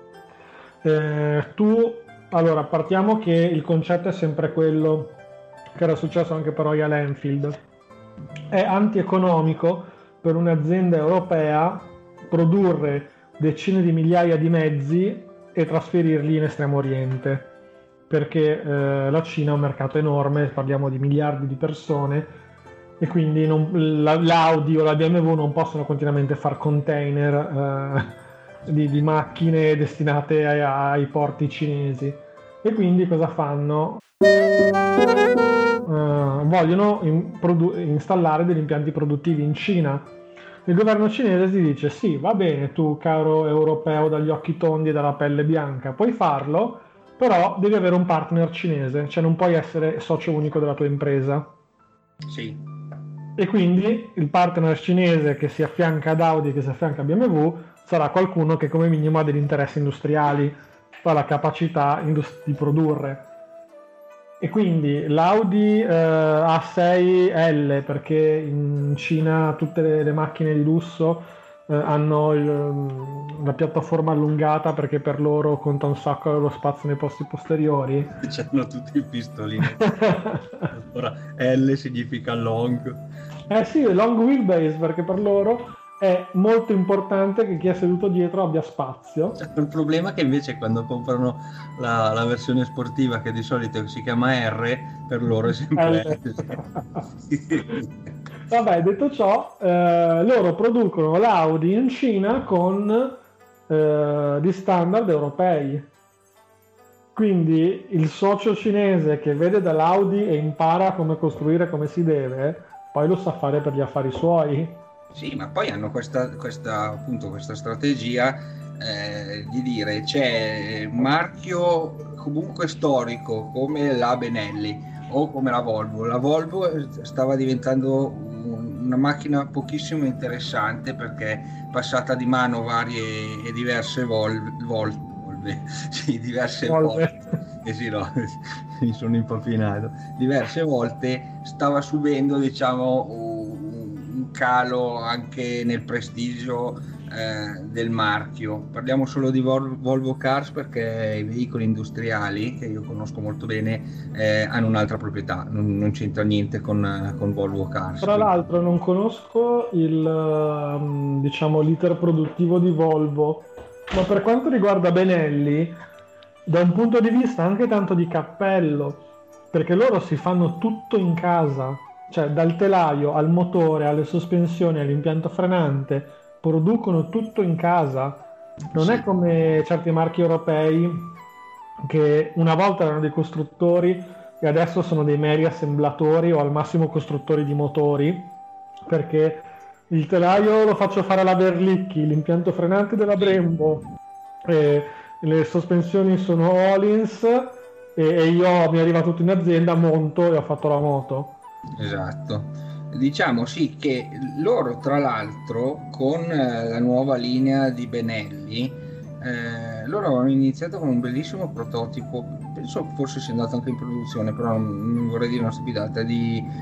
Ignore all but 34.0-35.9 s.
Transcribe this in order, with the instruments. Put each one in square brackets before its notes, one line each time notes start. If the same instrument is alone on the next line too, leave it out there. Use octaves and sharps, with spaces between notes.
[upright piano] G3 [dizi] D#5
[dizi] E5
D#5
[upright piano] G3
[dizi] G4
[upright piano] B3 [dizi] G#4
[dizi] A#4
G#4
B4
[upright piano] B3 [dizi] A#4